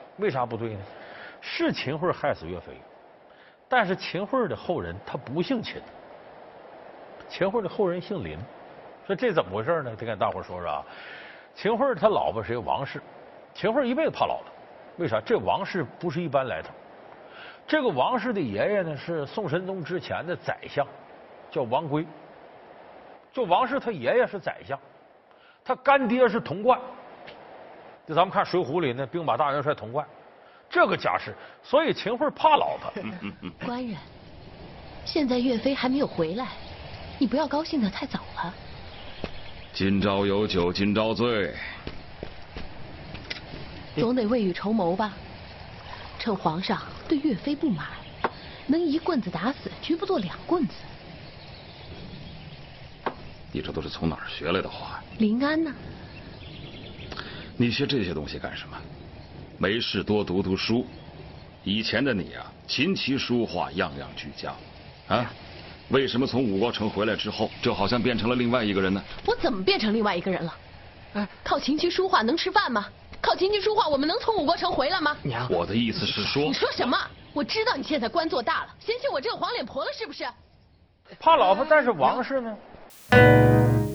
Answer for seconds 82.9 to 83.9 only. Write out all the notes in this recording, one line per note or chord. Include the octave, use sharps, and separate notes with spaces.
C#2 A#2 B3 D#4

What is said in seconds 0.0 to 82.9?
为啥不对呢？是秦桧害死岳飞，但是秦桧的后人他不姓秦，秦桧的后人姓林，说这怎么回事呢？得跟大伙说说啊。秦桧他老婆是一个王氏，秦桧一辈子怕老婆。为啥？这王氏不是一般来头。这个王氏的爷爷呢，是宋神宗之前的宰相，叫王圭。就王氏他爷爷是宰相，他干爹是童贯。就咱们看《水浒》里那兵马大元帅童贯，这个家世，所以秦桧怕老婆。官人，现在岳飞还没有回来，你不要高兴的太早了。今朝有酒今朝醉。总得未雨绸缪吧，趁皇上对岳飞不满，能一棍子打死，绝不做两棍子。你这都是从哪儿学来的话？临安呢？你学这些东西干什么？没事多读读书。以前的你啊，琴棋书画样样俱佳啊，为什么从武国城回来之后，就好像变成了另外一个人呢？我怎么变成另外一个人了？哎，靠琴棋书画能吃饭吗？靠琴棋书画，我们能从五国城回来吗？娘，我的意思是说，你说什么？我知道你现在官做大了，嫌弃我这个黄脸婆了是不是？怕老婆，但是王氏呢，